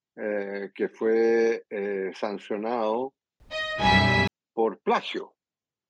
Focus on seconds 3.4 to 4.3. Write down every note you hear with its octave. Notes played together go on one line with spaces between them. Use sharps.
D#5
B1 F#2 G3 E5 G#5 B6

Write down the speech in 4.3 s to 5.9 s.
por plagio,